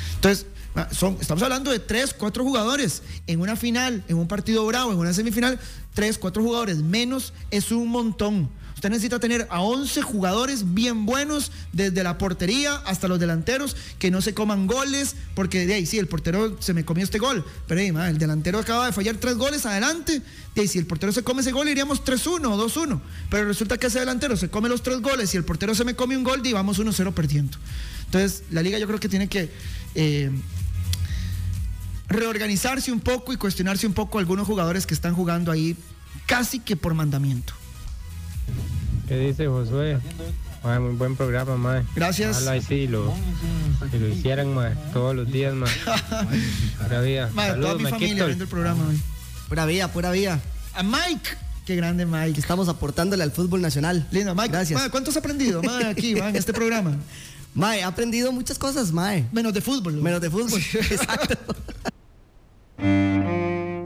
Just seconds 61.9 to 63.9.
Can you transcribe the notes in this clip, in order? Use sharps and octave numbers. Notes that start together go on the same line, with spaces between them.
G2 D4
F3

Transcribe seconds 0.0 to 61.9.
Entonces, ah, estamos hablando de tres, cuatro jugadores en una final, en un partido bravo, en una semifinal, tres, cuatro jugadores menos es un montón. Usted necesita tener a 11 jugadores bien buenos, desde la portería hasta los delanteros, que no se coman goles, porque de ahí sí, el portero se me comió este gol, pero el delantero acaba de fallar tres goles adelante, de ahí si el portero se come ese gol iríamos 3-1 o 2-1, pero resulta que ese delantero se come los tres goles y el portero se me come un gol y vamos 1-0 perdiendo. Entonces, la liga yo creo que tiene que... Eh, reorganizarse un poco y cuestionarse un poco algunos jugadores que están jugando ahí casi que por mandamiento. ¿Qué dice Josué? muy buen programa, mae. Gracias. Ojalá y sí, lo, lo hicieran, mae, todos los días, mae. Pura vida. Saludos, toda mi familia viendo el programa, mae. Pura vida, pura vida. A Mike. Qué grande, Mike. Que estamos aportándole al fútbol nacional. Lindo, Mike. Gracias. Mae, ¿cuánto has aprendido, mae, aquí, mae, en este programa? Mae, he aprendido muchas cosas, mae. Menos de fútbol. Menos de fútbol, exacto.